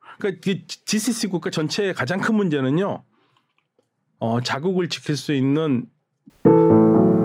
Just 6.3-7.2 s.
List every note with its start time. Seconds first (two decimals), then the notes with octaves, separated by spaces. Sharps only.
6.45 E3 A4
6.70 A2
6.94 B1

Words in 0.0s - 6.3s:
그러니까 그 GCC 국가 전체의 가장 큰 문제는요. 어, 자국을 지킬 수 있는